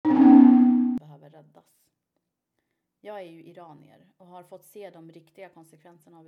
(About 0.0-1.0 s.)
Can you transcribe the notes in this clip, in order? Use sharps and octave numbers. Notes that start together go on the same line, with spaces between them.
D#4
C4
C#4
B3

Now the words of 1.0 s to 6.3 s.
behöver räddas. Jag är ju iranier och har fått se de riktiga konsekvenserna av